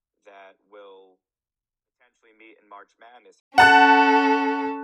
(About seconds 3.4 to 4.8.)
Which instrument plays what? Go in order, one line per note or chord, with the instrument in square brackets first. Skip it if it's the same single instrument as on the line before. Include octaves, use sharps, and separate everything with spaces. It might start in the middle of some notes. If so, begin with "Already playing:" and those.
[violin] C#4 A4 [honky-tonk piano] F#5 A5 F#6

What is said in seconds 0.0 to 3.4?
that will potentially meet in March Madness.